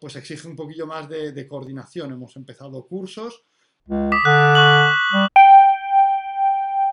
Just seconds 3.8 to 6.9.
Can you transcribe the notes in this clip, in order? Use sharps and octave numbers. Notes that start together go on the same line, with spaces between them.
C#2
D6 D#6 B6
D3 F#6
C#6 F#6 F#7
G3
G5